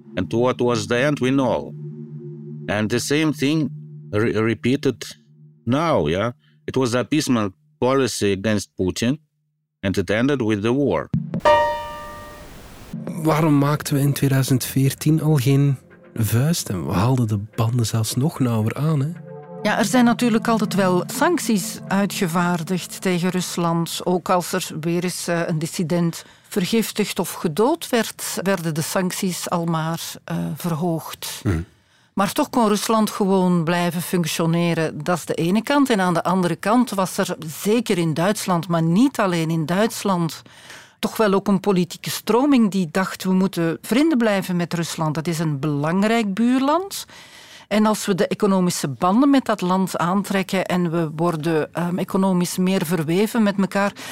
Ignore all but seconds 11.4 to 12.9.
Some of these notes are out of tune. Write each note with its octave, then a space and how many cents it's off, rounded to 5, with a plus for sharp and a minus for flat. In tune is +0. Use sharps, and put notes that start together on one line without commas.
D5 +20 A#5 +0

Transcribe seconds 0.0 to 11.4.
And what was the end, we know. And the same thing re- repeated now, yeah? It was appeasement policy against Putin and it ended with the war.